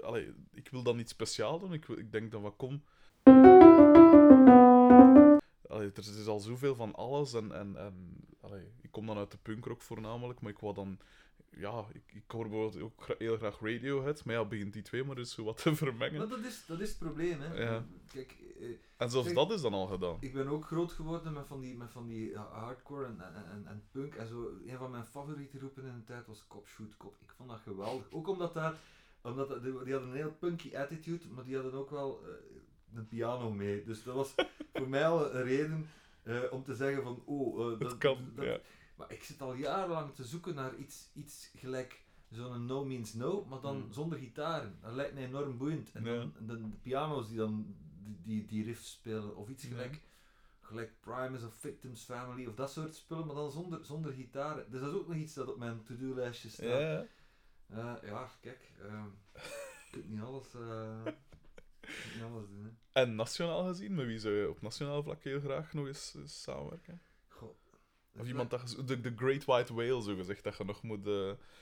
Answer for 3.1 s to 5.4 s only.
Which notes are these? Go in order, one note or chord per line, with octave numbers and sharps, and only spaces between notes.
C4
F#4
E4
D4
E4
D4
C4
B3
B3
C4
D4